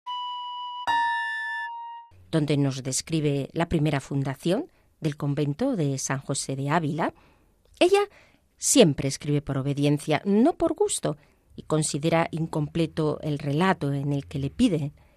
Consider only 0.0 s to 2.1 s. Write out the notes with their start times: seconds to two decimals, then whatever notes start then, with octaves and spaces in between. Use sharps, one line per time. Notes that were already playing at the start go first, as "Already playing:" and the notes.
0.07 B5
0.87 A#5 A6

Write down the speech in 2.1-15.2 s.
donde nos describe la primera fundación del convento de San José de Ávila. Ella siempre escribe por obediencia, no por gusto, y considera incompleto el relato en el que le pide